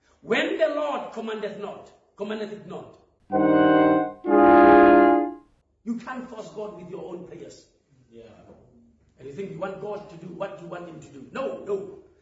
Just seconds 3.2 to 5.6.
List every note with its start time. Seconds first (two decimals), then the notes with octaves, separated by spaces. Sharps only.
3.32 G2 D#3 G3 C5 F#5
4.27 G#3 D4 E4 F4 G#4